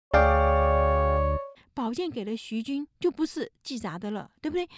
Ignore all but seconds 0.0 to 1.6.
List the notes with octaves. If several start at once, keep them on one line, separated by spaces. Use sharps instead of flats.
D2 G#4 C#5 D5 F5 G5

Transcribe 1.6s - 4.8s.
宝剑给了徐军就不是季札的了，对不对？